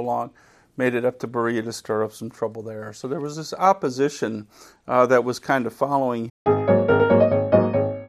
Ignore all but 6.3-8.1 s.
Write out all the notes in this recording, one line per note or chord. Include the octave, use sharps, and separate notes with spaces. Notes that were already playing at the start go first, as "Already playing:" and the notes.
G#1 G#4
G#2 F#3 A#3 C#5
G#1 A#4
A#4
G#2 F#3 A#3 C#5
D#5
G#1 C#5
G#2 F#3 A#3 D#5
G#1 C#5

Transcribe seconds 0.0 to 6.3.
long, made it up to Berea to stir up some trouble there. So there was this opposition uh, that was kind of following